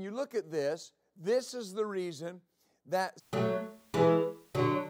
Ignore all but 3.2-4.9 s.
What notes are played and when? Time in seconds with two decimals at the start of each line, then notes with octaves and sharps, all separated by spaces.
3.33 F#3 A3
3.94 E3 G#3
4.55 D3 F#3